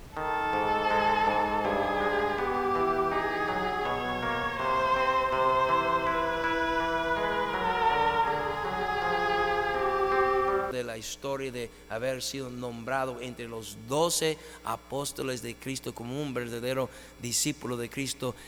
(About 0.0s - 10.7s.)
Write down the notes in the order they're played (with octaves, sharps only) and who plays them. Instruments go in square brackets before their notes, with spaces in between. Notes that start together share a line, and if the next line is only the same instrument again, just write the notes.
[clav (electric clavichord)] D#3 [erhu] A4
[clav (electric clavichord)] G#2
G#3
G#2
[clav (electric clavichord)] G2 [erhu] G#4
[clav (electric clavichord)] G#3
[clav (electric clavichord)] B3 [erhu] G4
[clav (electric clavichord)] E3
[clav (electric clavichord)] D#4 [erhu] G#4
[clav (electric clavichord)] F#3
[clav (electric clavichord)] B2 [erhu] C#5
[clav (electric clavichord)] A#3
[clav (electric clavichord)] C3 [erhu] C5
[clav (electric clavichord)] C4
[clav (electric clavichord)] C3 [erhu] C5
[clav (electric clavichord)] E3
[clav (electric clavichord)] E4 [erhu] B4
[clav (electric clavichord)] E4
E3
G#3
[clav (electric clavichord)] F#3 [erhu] A#4
[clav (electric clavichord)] D3
[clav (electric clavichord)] D3 [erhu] G#4
[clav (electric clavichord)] F#3
F3
F3
[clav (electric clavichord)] C4 [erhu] G4
[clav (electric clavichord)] C4
G3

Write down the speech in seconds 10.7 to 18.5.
de la historia de haber sido nombrado entre los doce apóstoles de Cristo como un verdadero discípulo de Cristo,